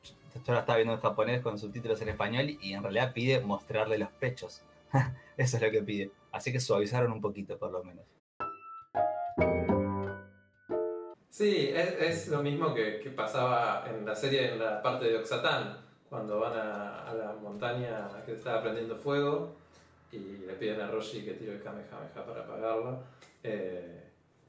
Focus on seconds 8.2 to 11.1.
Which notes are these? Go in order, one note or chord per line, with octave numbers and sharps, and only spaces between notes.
E6
D#5 F5 G#5
E1 F2 G4 A#4 D#5 C#7
G2 C5
F#6
F4 A4 D#5